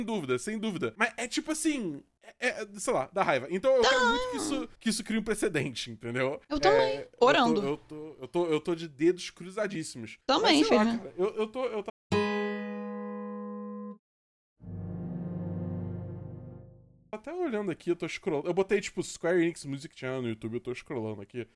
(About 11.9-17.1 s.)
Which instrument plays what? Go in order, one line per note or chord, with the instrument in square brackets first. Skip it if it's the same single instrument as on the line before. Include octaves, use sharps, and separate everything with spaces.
[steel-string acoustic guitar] G#3 B4
[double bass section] G1 B2 D#3 F3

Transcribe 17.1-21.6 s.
até olhando aqui, eu tô scrollando. Eu botei, tipo, Square Enix Music Channel no YouTube, eu tô scrollando aqui.